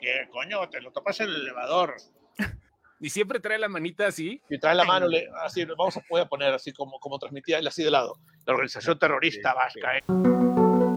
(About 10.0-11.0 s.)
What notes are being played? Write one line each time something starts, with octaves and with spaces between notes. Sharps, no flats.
F#3
B3
B3
F#3 A4
B3
B4